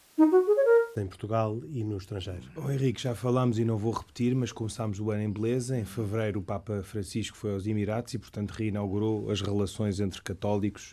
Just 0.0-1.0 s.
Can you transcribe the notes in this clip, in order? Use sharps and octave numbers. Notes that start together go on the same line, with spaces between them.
D#4
F#4
G#4
C#5
A#4